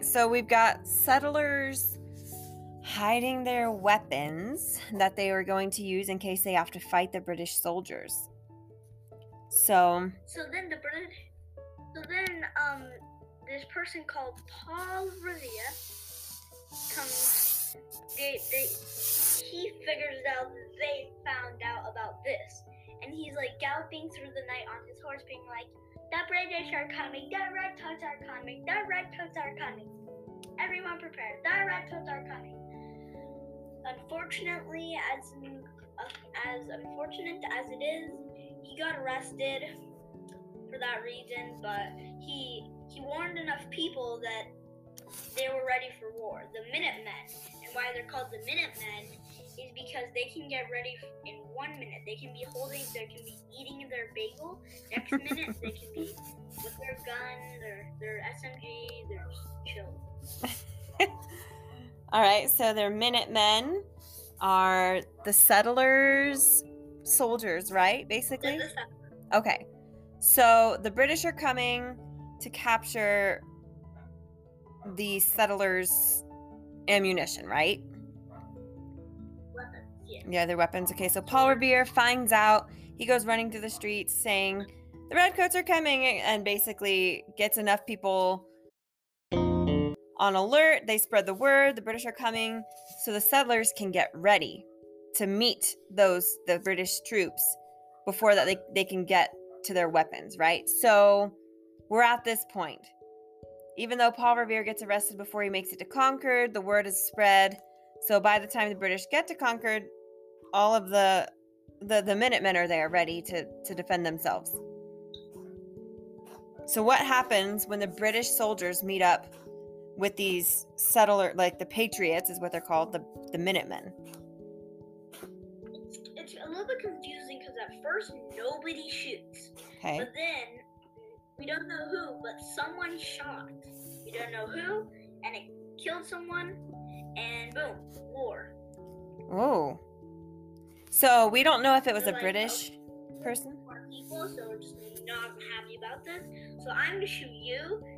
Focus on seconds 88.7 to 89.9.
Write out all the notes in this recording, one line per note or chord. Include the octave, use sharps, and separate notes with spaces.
A#1 F2 F3 D#4
D3